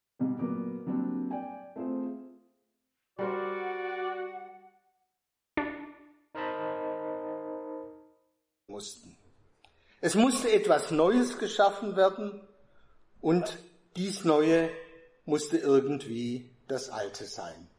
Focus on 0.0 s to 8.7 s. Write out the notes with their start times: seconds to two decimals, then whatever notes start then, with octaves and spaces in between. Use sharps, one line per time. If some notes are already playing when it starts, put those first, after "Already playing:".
0.19 G#2 B2 G3
0.39 A#2 F#3 B3 A#4 D6
0.87 F#3 G3 A#3 C4 D4
1.31 D5 G5 G#5
1.76 A3 C4 F4 G#4 C5
3.19 G3 F#4 A#4 C5 D5 F#5
5.57 D4
6.35 D#4 A#4 C5 D#5 A5 B5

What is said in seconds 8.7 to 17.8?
mussten. Es musste etwas Neues geschaffen werden und dies Neue musste irgendwie das Alte sein.